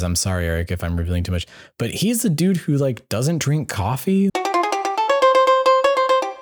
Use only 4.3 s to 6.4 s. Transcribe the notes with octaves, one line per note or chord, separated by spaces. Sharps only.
F#4
G4
F4
G#4
G4
G4
A4
C#5
C5
C5
C5
C5
C#5
C5
C5
G4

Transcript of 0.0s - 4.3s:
I'm sorry, Eric, if I'm revealing too much. But he's the dude who like doesn't drink coffee.